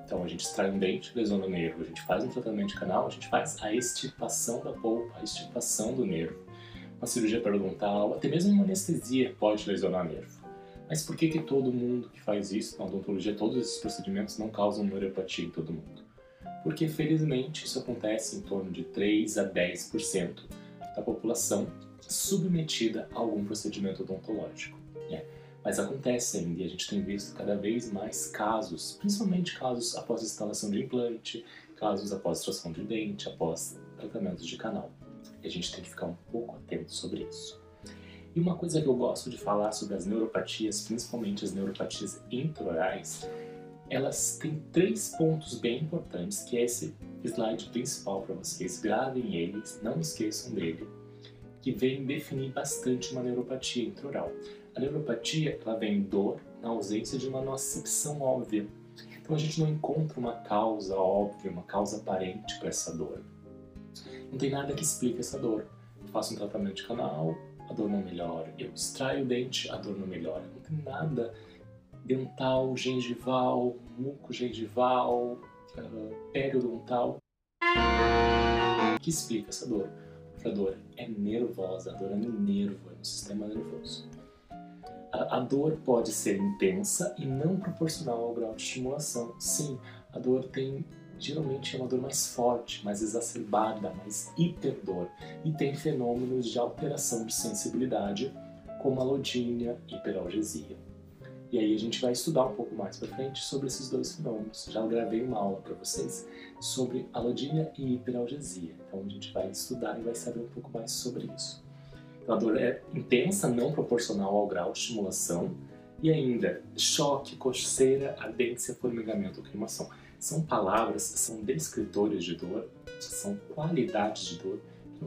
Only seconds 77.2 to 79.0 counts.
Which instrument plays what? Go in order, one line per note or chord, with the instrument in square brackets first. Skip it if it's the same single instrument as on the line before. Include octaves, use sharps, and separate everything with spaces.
[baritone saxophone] F4
[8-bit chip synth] C2 A#3 F#6
[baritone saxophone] A#2
[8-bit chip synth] F#4 A#5
[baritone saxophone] A2 [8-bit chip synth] A#3 B3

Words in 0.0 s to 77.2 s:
Então, a gente extrai um dente, lesiona o nervo. A gente faz um tratamento de canal, a gente faz a extirpação da polpa, a extirpação do nervo. Uma cirurgia periodontal, até mesmo uma anestesia pode lesionar nervo. Mas por que, que todo mundo que faz isso, na odontologia, todos esses procedimentos não causam neuropatia em todo mundo? Porque, felizmente, isso acontece em torno de 3 a 10% da população submetida a algum procedimento odontológico. Né? Mas acontece ainda e a gente tem visto cada vez mais casos, principalmente casos após instalação de implante, casos após extração de dente, após tratamentos de canal. E a gente tem que ficar um pouco atento sobre isso. E uma coisa que eu gosto de falar sobre as neuropatias, principalmente as neuropatias intraorais, elas têm três pontos bem importantes, que é esse slide principal para vocês, gravem eles, não esqueçam dele, que vem definir bastante uma neuropatia intraoral. A neuropatia ela vem dor na ausência de uma nocepção óbvia. Então a gente não encontra uma causa óbvia, uma causa aparente para essa dor. Não tem nada que explique essa dor. Eu faço um tratamento de canal, a dor não melhora. Eu extraio o dente, a dor não melhora. Não tem nada dental, gengival, muco gengival, uh, periodontal